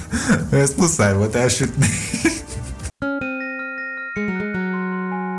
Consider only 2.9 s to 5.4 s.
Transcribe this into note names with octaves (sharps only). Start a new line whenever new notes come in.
C#4 F6
C4 D#7
A#6
F6
A#6
F6
G#3 C#7
F#3
G#3 F#6
F#3 F#6
C6
C6
G#5